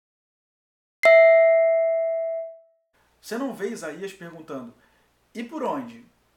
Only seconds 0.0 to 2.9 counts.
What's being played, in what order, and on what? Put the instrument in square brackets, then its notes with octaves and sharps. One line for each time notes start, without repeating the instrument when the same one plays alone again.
[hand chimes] E5 C7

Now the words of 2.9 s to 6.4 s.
Você não vê Isaías perguntando: e por onde?